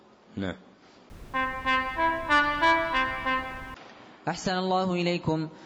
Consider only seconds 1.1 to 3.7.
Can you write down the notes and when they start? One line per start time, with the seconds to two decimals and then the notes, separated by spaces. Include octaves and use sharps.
1.34 C4
1.66 C4
1.97 E4
2.30 D4
2.62 E4
2.93 C4
3.25 C4